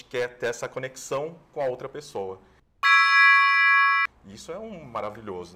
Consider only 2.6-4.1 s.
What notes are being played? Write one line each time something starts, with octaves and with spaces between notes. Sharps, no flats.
C#6 E6 G#6 B6 D7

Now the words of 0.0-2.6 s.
quer ter essa conexão com a outra pessoa.